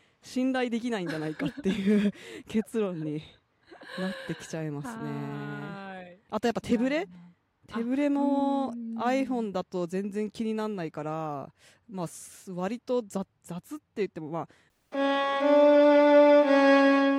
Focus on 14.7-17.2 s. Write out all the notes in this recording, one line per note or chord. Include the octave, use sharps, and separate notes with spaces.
C#4
D4
C#4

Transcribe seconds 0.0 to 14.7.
信頼できないんじゃないかっていう結論になってきちゃいますね。あとやっぱ手ぶれ？手ぶれも iPhone だと全然気にならないから、まあ、割と雑雑って言っても、まあ、